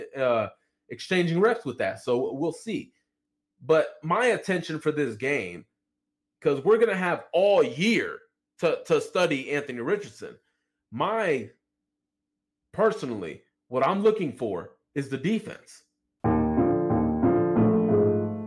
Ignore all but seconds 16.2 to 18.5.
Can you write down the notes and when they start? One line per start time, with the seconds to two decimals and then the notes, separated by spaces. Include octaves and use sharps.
16.24 D#2
16.57 D3 F3
16.90 D#2
17.22 D3 F3
17.56 A#1 A3
17.89 G#2 F3